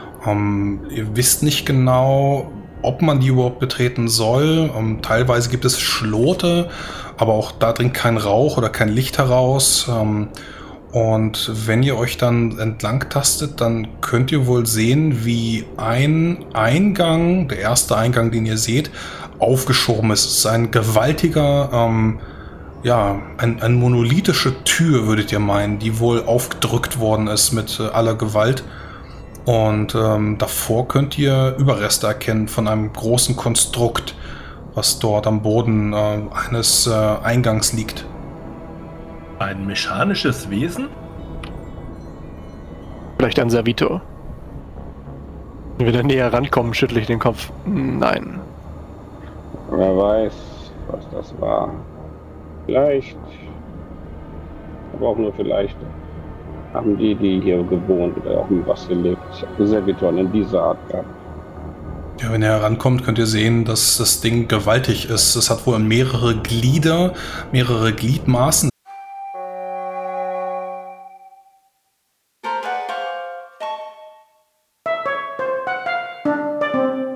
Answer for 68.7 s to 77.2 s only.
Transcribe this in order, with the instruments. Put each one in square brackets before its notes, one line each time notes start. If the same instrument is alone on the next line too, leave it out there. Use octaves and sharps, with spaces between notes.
[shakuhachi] G5
[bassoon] F#3
[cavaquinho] A4 A#4 C5 B5
G#4 B4 D5 F#5
C5 F5 C#6 D6
D#5 A5 C#6
[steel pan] E5
C#5
C5
F#5
F5
D4
D5
C4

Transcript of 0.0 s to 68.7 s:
Ähm, ihr wisst nicht genau, ob man die überhaupt betreten soll. Ähm, teilweise gibt es Schlote, aber auch da dringt kein Rauch oder kein Licht heraus. Ähm, und wenn ihr euch dann entlang tastet, dann könnt ihr wohl sehen, wie ein Eingang, der erste Eingang, den ihr seht, aufgeschoben ist. Es ist ein gewaltiger, ähm, ja, ein, ein monolithische Tür, würdet ihr meinen, die wohl aufgedrückt worden ist mit äh, aller Gewalt. Und ähm, davor könnt ihr Überreste erkennen von einem großen Konstrukt, was dort am Boden äh, eines äh, Eingangs liegt. Ein mechanisches Wesen? Vielleicht ein Servitor. Wenn wir da näher rankommen, schüttle ich den Kopf. Nein. Wer weiß, was das war. Vielleicht, aber auch nur vielleicht, haben die, die hier gewohnt oder auch im Wasser gelebt, Servitoren in dieser Art gehabt. Ja, wenn ihr herankommt, könnt ihr sehen, dass das Ding gewaltig ist. Es hat wohl mehrere Glieder, mehrere Gliedmaßen.